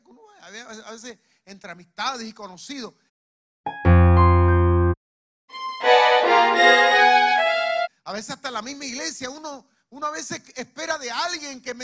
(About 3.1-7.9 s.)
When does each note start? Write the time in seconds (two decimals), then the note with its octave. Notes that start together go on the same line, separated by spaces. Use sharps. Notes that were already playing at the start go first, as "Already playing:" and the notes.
3.66 G#5
3.85 F2
4.17 C6
4.48 G6
5.51 C6
5.84 B4 D5 D#5 F#5 G#5 A5
6.24 A#3 F4 G4 G#4 F5 A#5
6.56 B3 G#4 C5 F5 A#6
6.93 F#5 G#5
7.42 E5 F5